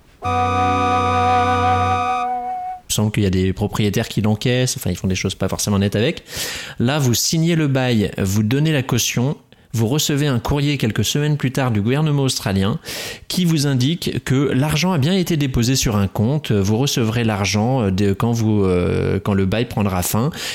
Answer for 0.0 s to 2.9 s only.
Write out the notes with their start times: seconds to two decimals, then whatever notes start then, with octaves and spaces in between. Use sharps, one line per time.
0.24 F#2 B3 F#5 D6 D#6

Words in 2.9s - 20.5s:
semble qu'il y a des propriétaires qui l'encaissent, enfin ils font des choses pas forcément nettes avec. Là vous signez le bail, vous donnez la caution vous recevez un courrier quelques semaines plus tard du gouvernement australien qui vous indique que l'argent a bien été déposé sur un compte, vous recevrez l'argent euh, quand euh, quand le bail prendra fin